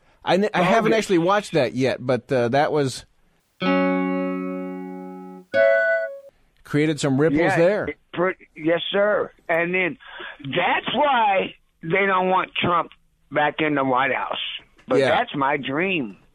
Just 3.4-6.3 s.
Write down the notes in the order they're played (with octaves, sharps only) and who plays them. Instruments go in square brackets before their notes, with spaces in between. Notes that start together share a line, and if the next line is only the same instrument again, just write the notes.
[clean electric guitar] F#3 C#4
[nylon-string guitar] C#5 [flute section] E5 F#6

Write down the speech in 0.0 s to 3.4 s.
I, n- I Oh, haven't actually watched that yet, but uh, that was